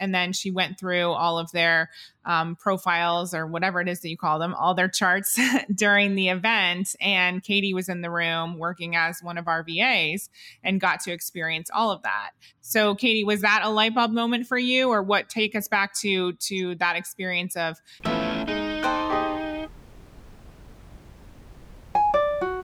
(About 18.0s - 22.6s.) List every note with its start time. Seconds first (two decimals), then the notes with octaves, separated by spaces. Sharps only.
18.05 F3 A3 B3 C#4 E4 E5
18.48 G#3 D#4
18.83 A4 C5 D5 G5 F#6
19.10 G4 G#4 D#5
21.95 G#5
22.14 D5
22.41 F#4